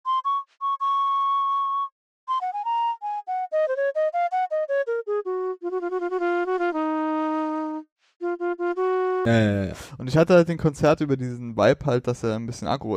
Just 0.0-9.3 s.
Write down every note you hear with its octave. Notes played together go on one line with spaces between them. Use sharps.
C6
C#6
C#6
C#6
C6
F#5
G#5
A#5
G#5
F#5
D#5
C5
C#5
D#5
F5
F#5
D#5
C#5
A#4
G#4
F#4
F4
F#4
F4
F#4
F4
F#4
F4
F#4
F4
D#4
F4
F4
F4
F#4